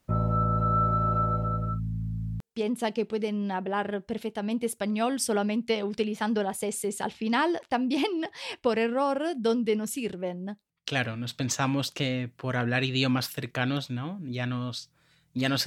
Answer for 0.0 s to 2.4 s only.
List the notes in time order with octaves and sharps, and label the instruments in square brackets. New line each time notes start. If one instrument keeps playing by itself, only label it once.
[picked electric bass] A1 [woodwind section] G2 B2 E6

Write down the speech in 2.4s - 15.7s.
piensan que pueden hablar perfectamente español solamente utilizando las S al final, también por error donde no sirven. Claro, nos pensamos que por hablar idiomas cercanos, ¿no? Ya nos, ya nos